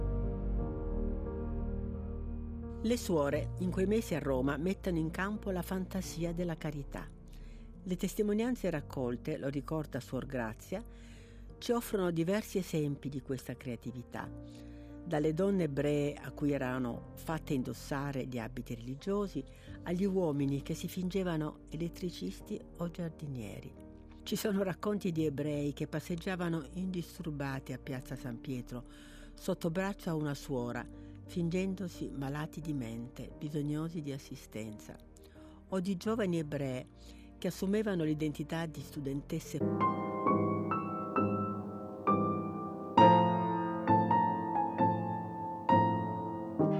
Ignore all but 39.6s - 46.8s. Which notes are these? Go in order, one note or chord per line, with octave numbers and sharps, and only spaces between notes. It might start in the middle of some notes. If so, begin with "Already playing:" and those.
Already playing: G#2 E3 G3
C6
G#2 E3 G3 C#6
E6
G#2 E3 G3 E6
G#2 E3 G3 D6
A2 F3 A#5
A2 F3 A5
A#5
G#5
A2 F3 A5
A2 F3 A#5
D#3 G3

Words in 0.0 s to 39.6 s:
Le suore in quei mesi a Roma mettono in campo la fantasia della carità. Le testimonianze raccolte, lo ricorda Suor Grazia, ci offrono diversi esempi di questa creatività, dalle donne ebree a cui erano fatte indossare gli abiti religiosi, agli uomini che si fingevano elettricisti o giardinieri. Ci sono racconti di ebrei che passeggiavano indisturbati a Piazza San Pietro, sotto braccio a una suora, fingendosi malati di mente, bisognosi di assistenza, o di giovani ebree che assumevano l'identità di studentesse